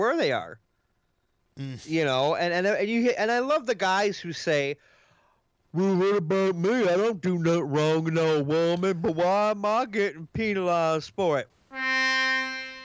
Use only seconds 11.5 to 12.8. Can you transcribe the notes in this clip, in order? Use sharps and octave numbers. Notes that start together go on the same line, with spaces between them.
C4